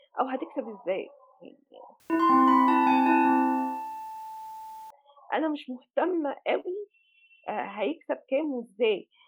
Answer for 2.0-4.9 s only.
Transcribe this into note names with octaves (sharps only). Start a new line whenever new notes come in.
E4
C6
C4
C4 B5
E4 A5
C4 G#5
E4 A5
C4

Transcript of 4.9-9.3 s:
أنا مش مهتمة قوي آه، هيكسب كام وإزاي